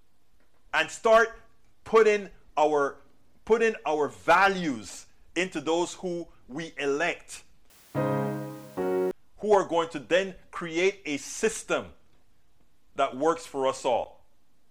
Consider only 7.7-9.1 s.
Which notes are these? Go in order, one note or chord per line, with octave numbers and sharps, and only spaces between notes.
C#3 G#3 D#4 G#4 C5
F#3 C#4 F#4 A#4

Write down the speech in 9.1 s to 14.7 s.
who are going to then create a system that works for us all.